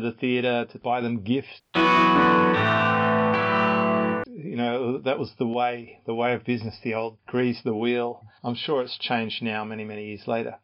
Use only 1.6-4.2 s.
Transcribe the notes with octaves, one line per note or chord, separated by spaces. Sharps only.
E3 F#3 B3 F#4 B4
E3
D3
A2 E3 A3 C4 G4
F#3 A3 E4 G4